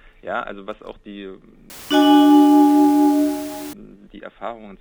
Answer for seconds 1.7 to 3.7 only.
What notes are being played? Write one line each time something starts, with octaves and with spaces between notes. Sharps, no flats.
D4 F#4 D#5 G#5